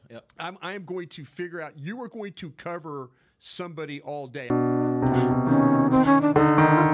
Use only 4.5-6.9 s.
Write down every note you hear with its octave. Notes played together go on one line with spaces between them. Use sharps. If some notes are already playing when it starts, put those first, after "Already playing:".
Already playing: B2 D4
C3
B2
B2
D#3 C#4
C4
C#4
D4
D3 D#4
D#3
F4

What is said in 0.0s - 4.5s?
Yep. I'm, I am going to figure out. You are going to cover somebody all day.